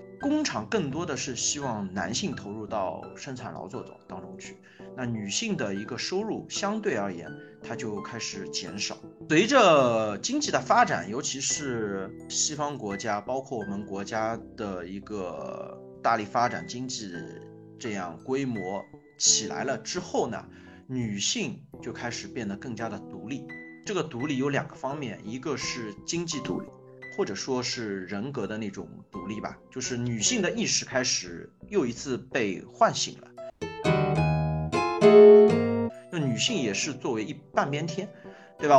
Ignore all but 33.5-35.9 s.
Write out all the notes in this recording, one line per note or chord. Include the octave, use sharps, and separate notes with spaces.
A4
D#2 D3 G3 F#4 D#5
D#2 G#5
E4 F4 A4 A#4 F5 G#5
G#3 A3 F4 F#4 G#4 A4
G#2 A#3 A#5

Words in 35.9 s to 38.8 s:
那女性也是作为一半边天，对吧？